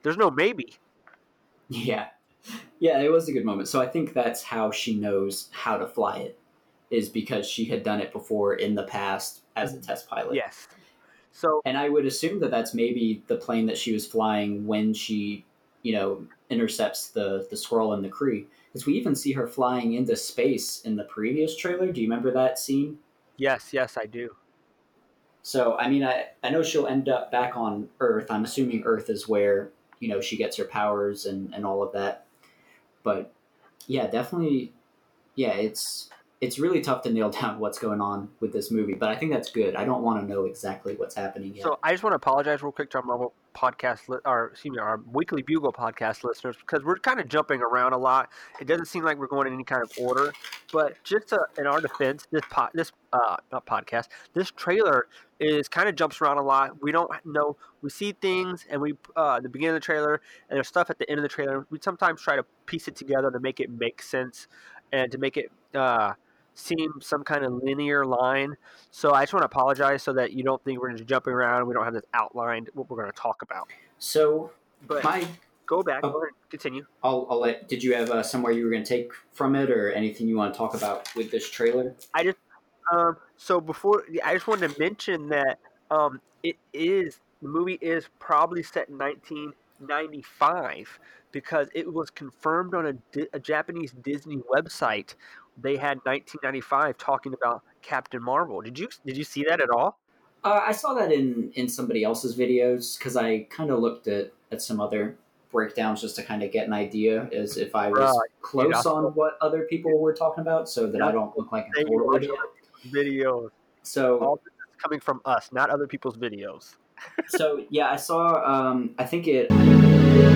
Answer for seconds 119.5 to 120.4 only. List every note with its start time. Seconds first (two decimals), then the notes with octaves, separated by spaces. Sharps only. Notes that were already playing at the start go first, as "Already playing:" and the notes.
Already playing: F#2 D#3 G#3 B3 A4 C#5
119.87 G#4 B4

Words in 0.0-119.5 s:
There's no maybe." Yeah, yeah, it was a good moment. So I think that's how she knows how to fly it, is because she had done it before in the past as a test pilot. Yes. So, and I would assume that that's maybe the plane that she was flying when she, you know, intercepts the the Skrull and the Kree. Because we even see her flying into space in the previous trailer. Do you remember that scene? Yes, yes, I do. So I mean, I I know she'll end up back on Earth. I'm assuming Earth is where you know she gets her powers and and all of that. But yeah, definitely, yeah, it's it's really tough to nail down what's going on with this movie, but I think that's good. I don't want to know exactly what's happening yet. So I just want to apologize real quick to our Marvel podcast, li- or excuse me, our Weekly Bugle podcast listeners, because we're kind of jumping around a lot. It doesn't seem like we're going in any kind of order, but just to, in our defense, this pod, this uh, not podcast, this trailer is kind of jumps around a lot. We don't know. We see things, and we uh, the beginning of the trailer, and there's stuff at the end of the trailer. We sometimes try to piece it together to make it make sense and to make it. Uh, seem some kind of linear line. So I just want to apologize so that you don't think we're just jumping around and we don't have this outlined what we're going to talk about. so But my go back, Oh. continue. I'll, I'll let. Did you have uh, somewhere you were going to take from it, or anything you want to talk about with this trailer? I just um, so before, I just wanted to mention that um, it is the movie is probably set in 1995 because it was confirmed on a, a Japanese Disney website. They had 1995 talking about Captain Marvel. Did you did you see that at all? Uh, I saw that in in somebody else's videos because I kind of looked at at some other breakdowns just to kind of get an idea as if I was Right. close Yeah. on what other people were talking about, so that I don't look like a forward. Videos. So All this is coming from us, not other people's videos. so yeah, I saw. Um, I think it.